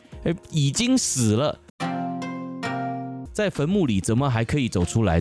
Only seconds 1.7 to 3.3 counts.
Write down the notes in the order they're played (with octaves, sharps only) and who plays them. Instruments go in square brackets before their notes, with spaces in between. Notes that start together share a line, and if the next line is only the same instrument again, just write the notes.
[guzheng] C3 F3 C4 D5
C5
C3 A#3 A#4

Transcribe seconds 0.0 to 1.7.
诶，已经死了。